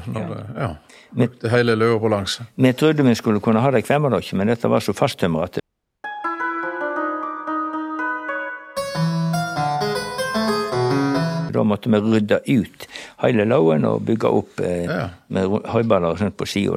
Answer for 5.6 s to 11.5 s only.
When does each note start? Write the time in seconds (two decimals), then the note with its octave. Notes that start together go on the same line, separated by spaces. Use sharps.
6.04 G#5
6.24 E4
6.40 B4
6.63 F3
6.81 D4
6.96 D#4
7.23 D6
7.47 D#4
7.73 D#4
7.99 B4
8.28 C#5
8.77 C#5
8.95 E3
9.34 F5
9.56 D3
9.81 G#3
9.95 B4
10.18 C5
10.35 A3
10.48 G#4
10.72 B2
10.90 C#3
11.15 E3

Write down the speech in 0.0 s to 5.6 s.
når Ja. Brukte hele Løa på langs. Vi trodde vi skulle kunne ha det hver dag, men dette var så fasttømra at